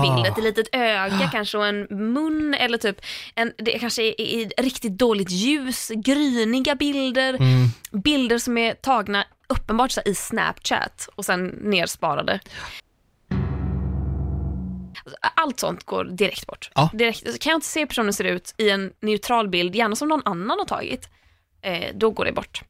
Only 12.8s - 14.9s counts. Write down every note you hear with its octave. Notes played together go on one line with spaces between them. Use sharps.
C#2 F#2 C3 F#3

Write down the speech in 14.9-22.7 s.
Allt sånt går direkt bort. Ja. Direkt, kan jag inte se hur personen ser ut i en neutral bild, gärna som någon annan har tagit, eh, då går det bort.